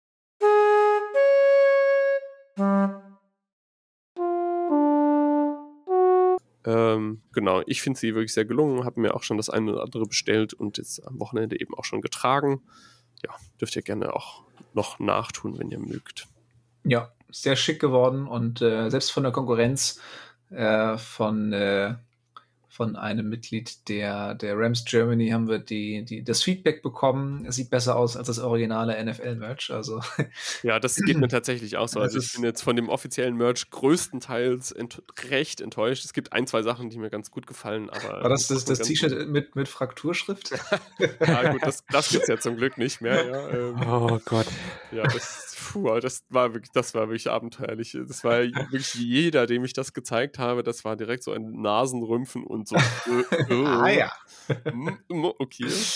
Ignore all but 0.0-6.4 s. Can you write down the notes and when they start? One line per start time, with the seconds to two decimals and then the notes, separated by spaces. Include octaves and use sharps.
0.41 G#4
1.14 C#5
2.57 G3
4.19 F4
4.70 D4
5.90 F#4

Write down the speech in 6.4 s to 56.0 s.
Ähm, genau, ich finde sie wirklich sehr gelungen, habe mir auch schon das eine oder andere bestellt und jetzt am Wochenende eben auch schon getragen. Ja, dürft ihr gerne auch noch nachtun, wenn ihr mögt. Ja, sehr schick geworden und äh, selbst von der Konkurrenz äh, von äh, von einem Mitglied der, der Rams Germany haben wir die, die, das Feedback bekommen. Es sieht besser aus als das originale NFL-Merch. Also. Ja, das geht mir tatsächlich auch so. Also ich bin jetzt von dem offiziellen Merch größtenteils ent recht enttäuscht. Es gibt ein, zwei Sachen, die mir ganz gut gefallen, aber. War das das, das T-Shirt mit, mit Frakturschrift? ja, gut, das, das gibt's ja zum Glück nicht mehr. Ja, ähm, oh Gott. Ja, das, puh, das war wirklich, das war wirklich abenteuerlich. Das war wirklich jeder, dem ich das gezeigt habe, das war direkt so ein Nasenrümpfen und und so. Äh, äh, ah ja. Hm, okay.